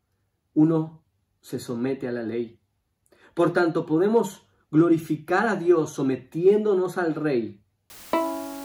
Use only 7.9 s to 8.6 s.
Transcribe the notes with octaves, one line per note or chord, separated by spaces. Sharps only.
C#4 E4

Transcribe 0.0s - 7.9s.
uno se somete a la ley. Por tanto, podemos glorificar a Dios sometiéndonos al rey